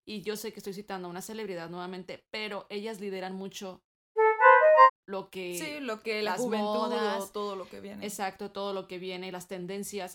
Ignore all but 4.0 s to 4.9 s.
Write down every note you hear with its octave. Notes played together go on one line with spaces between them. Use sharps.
A4
B4 C5 A5
D#5
C5 A#5